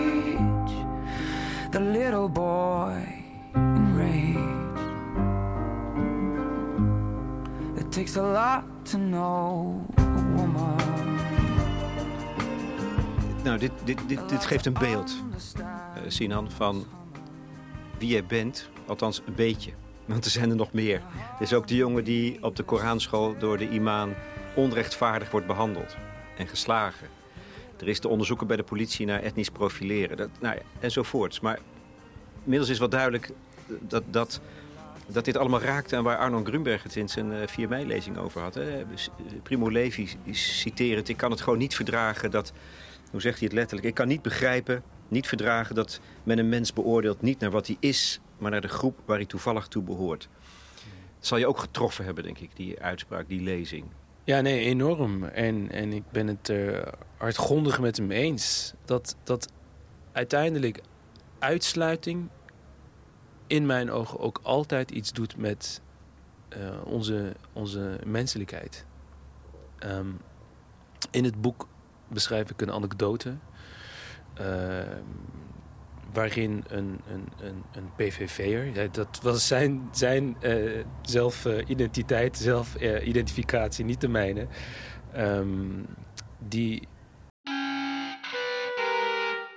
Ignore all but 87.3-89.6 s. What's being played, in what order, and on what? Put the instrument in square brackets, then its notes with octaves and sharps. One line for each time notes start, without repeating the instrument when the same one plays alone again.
[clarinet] C#4 [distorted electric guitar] E4 G5
[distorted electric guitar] C4 D5 [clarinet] B4
[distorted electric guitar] G#3 [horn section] G4 A#4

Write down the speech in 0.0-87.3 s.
little boy in rage. It takes a lot to know a woman. Nou, dit, dit, dit, dit geeft een beeld, uh, Sinan, van wie jij bent. Althans, een beetje. Want er zijn er nog meer. Er is ook de jongen die op de Koranschool door de imam onrechtvaardig wordt behandeld en geslagen. Er is de onderzoeken bij de politie naar etnisch profileren dat, nou enzovoorts. Maar inmiddels is wel duidelijk dat, dat, dat dit allemaal raakt aan waar Arnon Grunberg het in zijn 4 eh, mei-lezing over had. Hè. Primo Levi citeert ik kan het gewoon niet verdragen dat, hoe zegt hij het letterlijk, ik kan niet begrijpen, niet verdragen dat men een mens beoordeelt niet naar wat hij is, maar naar de groep waar hij toevallig toe behoort. Dat zal je ook getroffen hebben, denk ik, die uitspraak, die lezing. Ja, nee, enorm. En, en ik ben het uh, hardgrondig met hem eens. Dat, dat uiteindelijk uitsluiting in mijn ogen ook altijd iets doet met uh, onze, onze menselijkheid. Um, in het boek beschrijf ik een anekdote. Uh, waarin een, een, een, een PVV'er, dat was zijn, zijn uh, zelfidentiteit, zelfidentificatie, niet de mijne, um, die